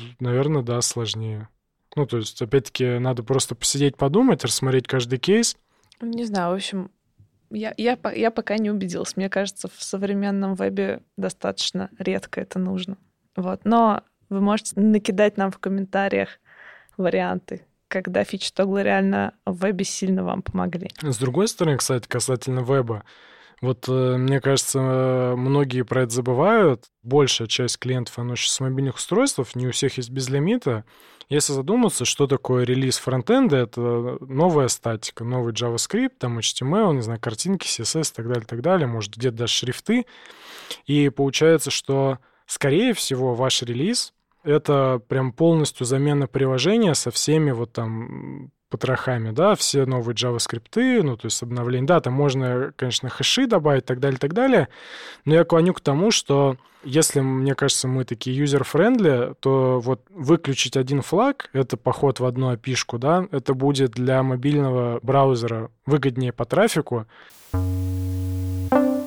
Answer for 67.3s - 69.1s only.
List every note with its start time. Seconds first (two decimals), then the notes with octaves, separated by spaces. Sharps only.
67.54 F#2
68.72 C4 D4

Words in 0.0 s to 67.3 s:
наверное, да, сложнее. Ну, то есть, опять-таки, надо просто посидеть, подумать, рассмотреть каждый кейс. Не знаю, в общем, я, я, я пока не убедилась. Мне кажется, в современном вебе достаточно редко это нужно. Вот. Но вы можете накидать нам в комментариях варианты, когда фичи тогла реально в вебе сильно вам помогли. С другой стороны, кстати, касательно веба, вот э, мне кажется, э, многие про это забывают. Большая часть клиентов, она еще с мобильных устройств, не у всех есть безлимита. Если задуматься, что такое релиз фронтенда, это новая статика, новый JavaScript, там HTML, не знаю, картинки, CSS и так далее, так далее, может, где-то даже шрифты. И получается, что, скорее всего, ваш релиз— это прям полностью замена приложения со всеми вот там потрохами, да, все новые JavaScript, ну, то есть обновление. Да, там можно, конечно, хэши добавить так далее, так далее, но я клоню к тому, что если, мне кажется, мы такие user-friendly, то вот выключить один флаг, это поход в одну API шку, да, это будет для мобильного браузера выгоднее по трафику,